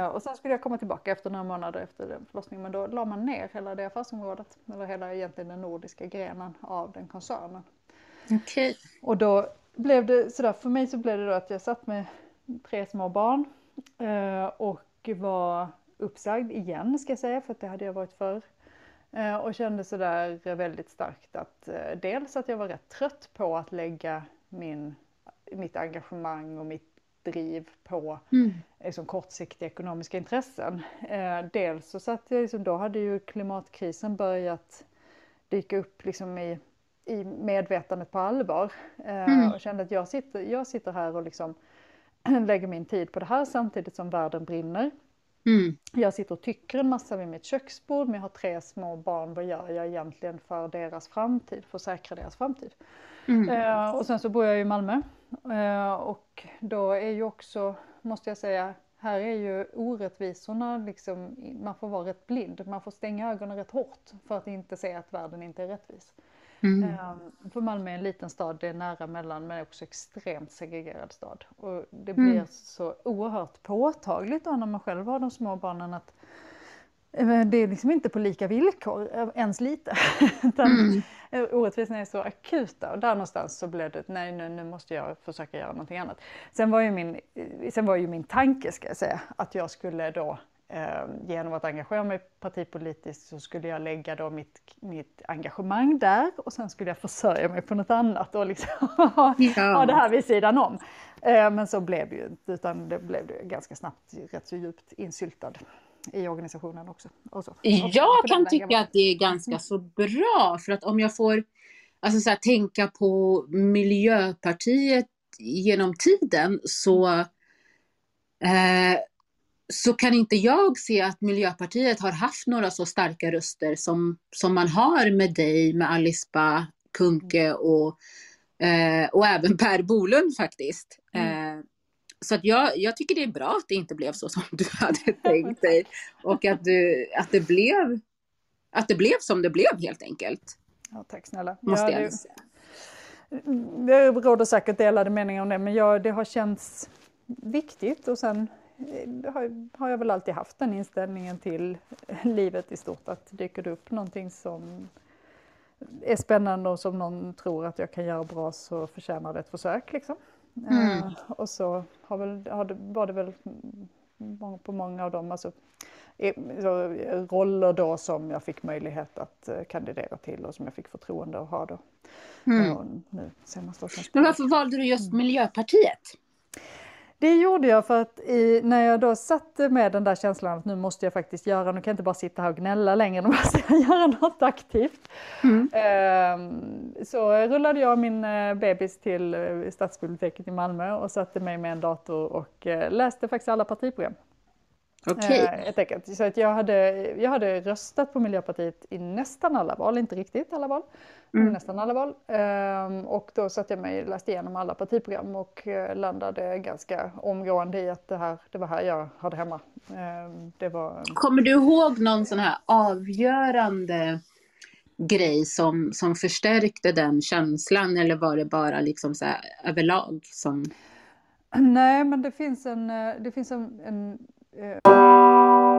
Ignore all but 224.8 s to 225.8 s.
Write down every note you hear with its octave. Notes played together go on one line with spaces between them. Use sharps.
G3 B3